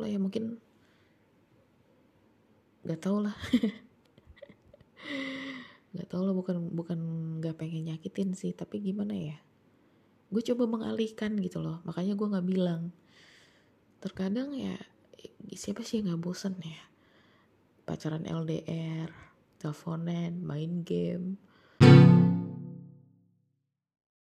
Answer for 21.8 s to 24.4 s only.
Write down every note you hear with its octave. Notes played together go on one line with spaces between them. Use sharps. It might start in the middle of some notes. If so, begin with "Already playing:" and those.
A2 C#3 F3 B3 A4